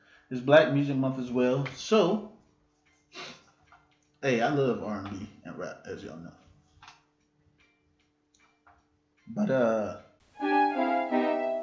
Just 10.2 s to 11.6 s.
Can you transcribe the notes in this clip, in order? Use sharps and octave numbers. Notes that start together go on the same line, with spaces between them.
D4 G4 G#5
C4 E4 G#4 F5
B3 D#4 G4 E5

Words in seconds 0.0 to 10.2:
It's Black Music Month as well. So, hey, I love R&B and rap, as y'all know. But uh,